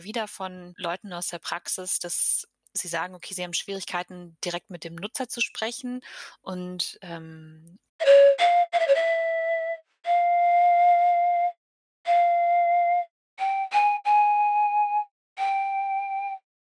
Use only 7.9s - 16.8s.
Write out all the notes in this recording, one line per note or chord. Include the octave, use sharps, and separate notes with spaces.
E5
C#5
F5
F5
E5
C#5
E5
F5
F5
G5
G#5
G#5
G5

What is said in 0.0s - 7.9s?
wieder von Leuten aus der Praxis, dass sie sagen, okay, sie haben Schwierigkeiten, direkt mit dem Nutzer zu sprechen und ähm,